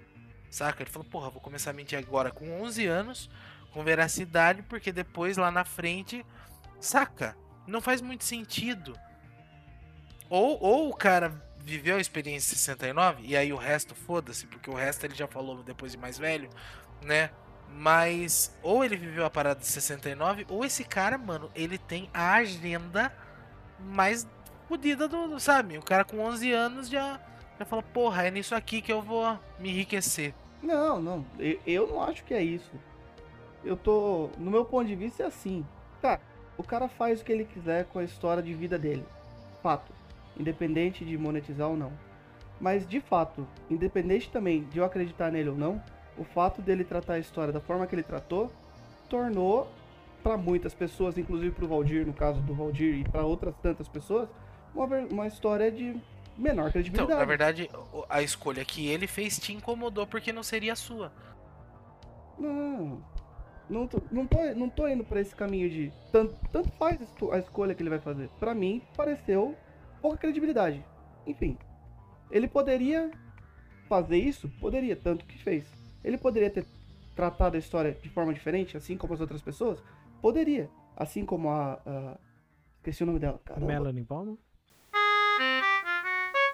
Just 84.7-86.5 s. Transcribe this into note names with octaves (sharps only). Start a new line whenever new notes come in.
G#4
C4
G4
F4
F#4
C#5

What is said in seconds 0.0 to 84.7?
Saca? Ele falou, porra, vou começar a mentir agora com 11 anos, com veracidade, porque depois lá na frente. Saca? Não faz muito sentido. Ou, ou o cara viveu a experiência em 69, e aí o resto foda-se, porque o resto ele já falou depois de mais velho, né? Mas ou ele viveu a parada de 69, ou esse cara, mano, ele tem a agenda mais fodida do, sabe? O cara com 11 anos já, já fala, porra, é nisso aqui que eu vou me enriquecer. Não, não, eu, eu não acho que é isso. Eu tô. No meu ponto de vista é assim. Cara, o cara faz o que ele quiser com a história de vida dele. Fato. Independente de monetizar ou não. Mas de fato, independente também de eu acreditar nele ou não, o fato dele tratar a história da forma que ele tratou tornou para muitas pessoas, inclusive para o Valdir, no caso do Valdir e para outras tantas pessoas, uma, uma história de menor credibilidade. Então, na verdade, a escolha que ele fez te incomodou porque não seria a sua. Não. Não tô, não tô, não tô indo para esse caminho de tanto, tanto faz a escolha que ele vai fazer. Para mim, pareceu pouca credibilidade. Enfim, ele poderia fazer isso? Poderia, tanto que fez. Ele poderia ter tratado a história de forma diferente, assim como as outras pessoas? Poderia. Assim como a. a... Esqueci o nome dela. Caramba. Melanie Bauman?